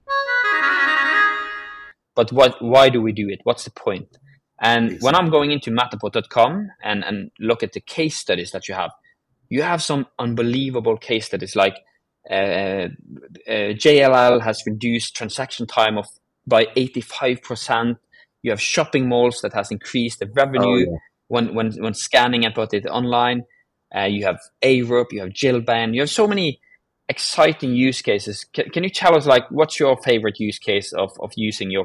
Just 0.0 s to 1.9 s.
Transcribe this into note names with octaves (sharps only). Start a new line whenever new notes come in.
C#5
B4
G#4
D#4
C#4
F#4
C#4
D#4
C#4
D#4
G#4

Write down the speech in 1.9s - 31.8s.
but what? Why do we do it? What's the point? And exactly. when I'm going into matterport.com and, and look at the case studies that you have, you have some unbelievable case studies like uh, uh, JLL has reduced transaction time of by 85%. You have shopping malls that has increased the revenue oh, yeah. when, when, when scanning and put it online. Uh, you have Arup, you have Gilbane, you have so many exciting use cases. Can, can you tell us like what's your favorite use case of, of using your